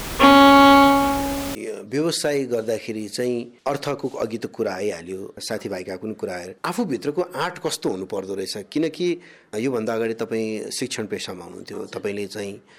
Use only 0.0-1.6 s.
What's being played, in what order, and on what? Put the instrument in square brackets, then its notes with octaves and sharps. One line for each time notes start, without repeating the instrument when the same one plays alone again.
[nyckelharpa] C#4